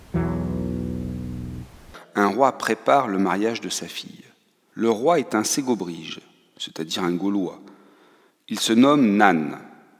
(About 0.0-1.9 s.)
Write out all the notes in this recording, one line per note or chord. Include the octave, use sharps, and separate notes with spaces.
B1 E2 E3 F#3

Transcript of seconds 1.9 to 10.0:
un roi prépare le mariage de sa fille. Le roi est un ségobrige, c'est-à-dire un Gaulois. Il se nomme Nan.